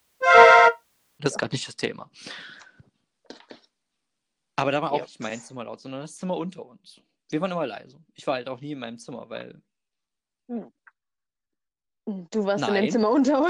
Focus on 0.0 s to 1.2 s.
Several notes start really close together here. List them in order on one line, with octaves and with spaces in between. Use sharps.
C5 F5 E5 A#4